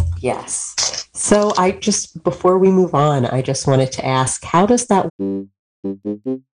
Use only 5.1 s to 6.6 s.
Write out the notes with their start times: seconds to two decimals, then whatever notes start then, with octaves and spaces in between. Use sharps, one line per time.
5.19 G2
5.84 G2
6.05 G#2
6.26 C3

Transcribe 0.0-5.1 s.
Yes. So I just before we move on, I just wanted to ask, how does that